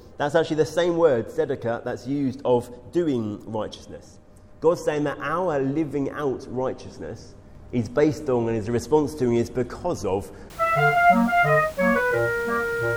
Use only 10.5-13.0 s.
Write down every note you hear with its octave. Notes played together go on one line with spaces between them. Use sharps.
E5
D3 F5
F5
F#3 A#3
F5
D3 D#5
F#3 A#3 C#5
B4
A#2 A#4
G3 A#3
A#2